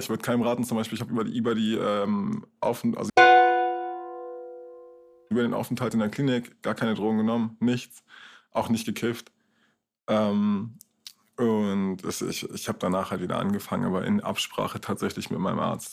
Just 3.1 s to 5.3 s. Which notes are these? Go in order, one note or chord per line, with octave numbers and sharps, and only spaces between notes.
F4 B4 F#5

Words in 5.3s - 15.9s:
über den Aufenthalt in der Klinik gar keine Drogen genommen, nichts, auch nicht gekifft. Ähm, und ich, ich habe danach halt wieder angefangen, aber in Absprache tatsächlich mit meinem Arzt.